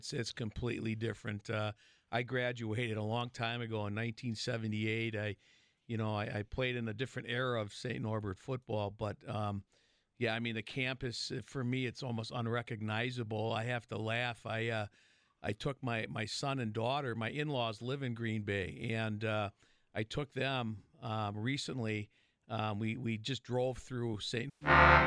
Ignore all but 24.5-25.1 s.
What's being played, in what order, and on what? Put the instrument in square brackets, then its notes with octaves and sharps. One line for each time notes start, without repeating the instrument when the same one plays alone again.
[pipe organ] D2 C3 F3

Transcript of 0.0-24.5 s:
it's it's completely different. Uh, I graduated a long time ago in 1978. I you know, I, I, played in a different era of St. Norbert football, but um, Yeah, I mean the campus uh, for me it's almost unrecognizable. I have to laugh. I uh, I took my my son and daughter. My in laws live in Green Bay, and uh, I took them um, recently. Um, we we just drove through St.